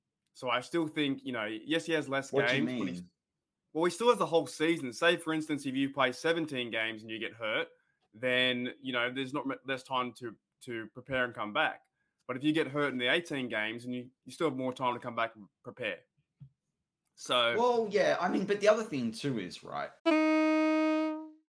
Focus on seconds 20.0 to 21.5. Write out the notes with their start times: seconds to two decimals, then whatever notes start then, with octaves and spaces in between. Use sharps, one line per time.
20.06 E4
20.11 D#4